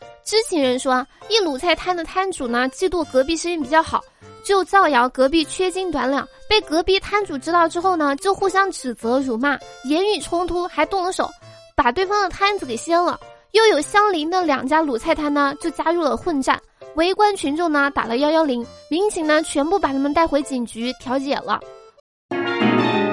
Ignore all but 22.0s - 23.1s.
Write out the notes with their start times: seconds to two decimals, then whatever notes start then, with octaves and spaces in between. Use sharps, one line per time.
22.31 C#4 F4
22.45 A#4 F5
22.60 B2 G#3 A3 C#4 D#4 F#4
22.78 D4 F4 G#4 D#5 A5
22.93 G#3 G4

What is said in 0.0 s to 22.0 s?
知情人说，一卤菜摊的摊主呢，嫉妒隔壁生意比较好，就造谣隔壁缺斤短两。被隔壁摊主知道之后呢，就互相指责、辱骂，言语冲突，还动了手，把对方的摊子给掀了。又有相邻的两家卤菜摊呢，就加入了混战。围观群众呢，打了幺幺零，民警呢，全部把他们带回警局调解了。